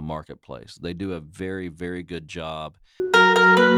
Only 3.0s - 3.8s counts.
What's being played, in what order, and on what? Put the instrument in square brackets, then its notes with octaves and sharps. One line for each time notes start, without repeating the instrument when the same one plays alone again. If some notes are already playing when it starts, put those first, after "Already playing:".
Already playing: [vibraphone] F#4
[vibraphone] F#3 [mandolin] A#4
[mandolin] A#4
[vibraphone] A#3 [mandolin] B4